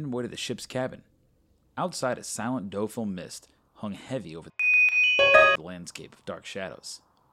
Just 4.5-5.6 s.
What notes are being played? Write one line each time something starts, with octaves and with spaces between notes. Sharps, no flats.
D#7
D#7
D#7
F#7
C#5 F#7
D#5 G#6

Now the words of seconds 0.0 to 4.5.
my way to the ship's cabin. Outside, a silent doleful mist hung heavy over